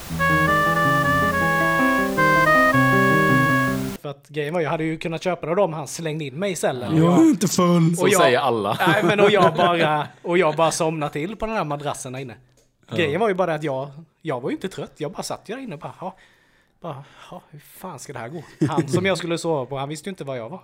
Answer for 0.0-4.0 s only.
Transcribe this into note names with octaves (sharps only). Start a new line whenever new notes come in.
E2
C#5
D#3
G#3 D5
E3
D5
C#3
F2 D5
G#3
C#5
E3
E4
C4
G3
D#3 C5
E4
D#5
C4
C3 C#5
G3
D#3
C3
C3
G3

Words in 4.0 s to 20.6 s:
För att grejen var, jag hade ju kunnat köpa det av dem han slängde in mig i cellen. Jag- inte full. Så Och jag- säger alla. Nej men och jag bara, och jag bara somnade till på den här madrassen där inne. Grejen var ju bara att jag, jag var ju inte trött. Jag bara satt ju där inne och bara, ja, bara, ja, hur fan ska det här gå? Han som jag skulle sova på, han visste ju inte vad jag var.